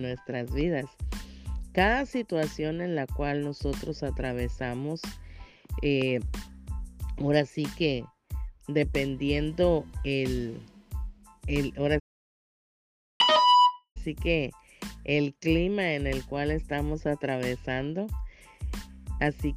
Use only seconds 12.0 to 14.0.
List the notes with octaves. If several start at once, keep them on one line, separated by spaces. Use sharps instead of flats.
B5
D#5
B5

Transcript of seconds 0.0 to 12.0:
nuestras vidas. Cada situación en la cual nosotros atravesamos, eh, ahora sí que dependiendo el, el, ahora